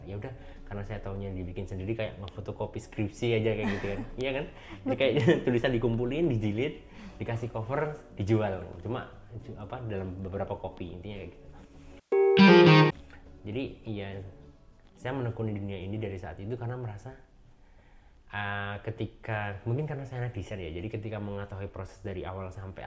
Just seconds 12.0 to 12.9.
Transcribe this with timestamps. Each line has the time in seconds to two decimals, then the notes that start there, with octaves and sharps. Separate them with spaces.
12.12 G4 A#4
12.39 G3
12.47 F3 G#4 C5
12.66 D#3